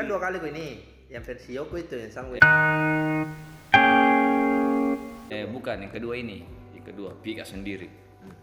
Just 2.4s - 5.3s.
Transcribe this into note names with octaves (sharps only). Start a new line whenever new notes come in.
D#3 D#4 F#6
A#3 C#4 G#4 G5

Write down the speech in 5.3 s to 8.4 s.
eh bukan yang kedua ini. Yang kedua pika sendiri.